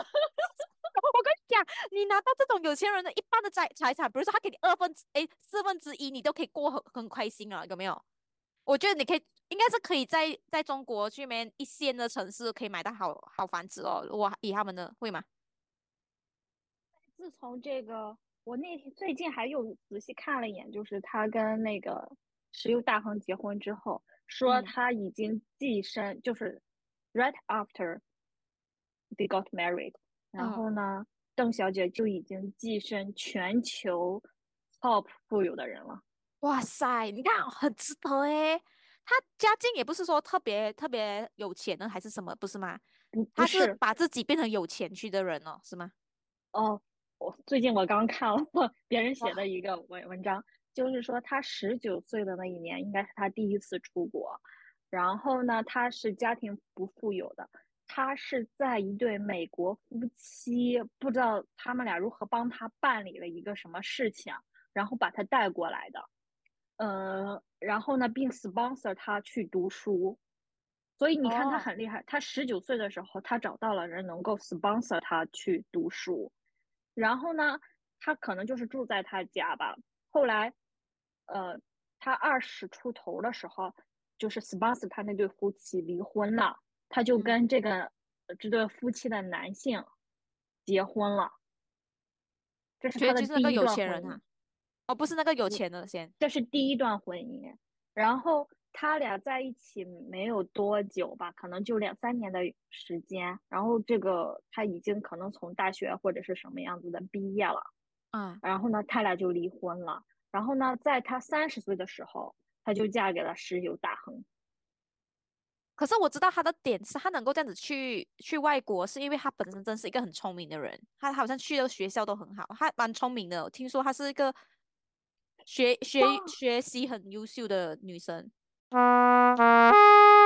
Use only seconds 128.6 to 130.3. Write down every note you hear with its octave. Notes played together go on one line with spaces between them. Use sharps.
B3
A#3
G#4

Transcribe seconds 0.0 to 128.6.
我跟你讲，你拿到这种有钱人的一半的财财产，比如说他给你二分之哎四分之一，你都可以过很很开心了，有没有？我觉得你可以，应该是可以在在中国这边一线的城市可以买到好好房子哦。我以他们的会吗？自从这个，我那最近还有仔细看了一眼，就是他跟那个石油大亨结婚之后，说他已经跻身，就是 right after they got married，然后呢，邓小姐就已经跻身全球 top 富有的人了。哇塞，你看很值得诶，他家境也不是说特别特别有钱呢，还是什么，不是吗？他是把自己变成有钱去的人哦，是吗？哦，我最近我刚看了别人写的一个文文章，就是说他十九岁的那一年应该是他第一次出国，然后呢，他是家庭不富有的，他是在一对美国夫妻不知道他们俩如何帮他办理了一个什么事情，然后把他带过来的。呃，然后呢，并 sponsor 他去读书，所以你看他很厉害。他十九岁的时候，他找到了人能够 sponsor 他去读书，然后呢，他可能就是住在他家吧。后来，呃，他二十出头的时候，就是 sponsor 他那对夫妻离婚了，他就跟这个 这对夫妻的男性结婚了。这是他的第一段婚姻。哦，不是那个有钱的先，这是第一段婚姻，然后他俩在一起没有多久吧，可能就两三年的时间，然后这个他已经可能从大学或者是什么样子的毕业了，嗯，然后呢，他俩就离婚了，然后呢，在她三十岁的时候，她就嫁给了石油大亨。可是我知道他的点是他能够这样子去去外国，是因为他本身真是一个很聪明的人，他好像去的学校都很好，他蛮聪明的，听说他是一个。学学学习很优秀的女生，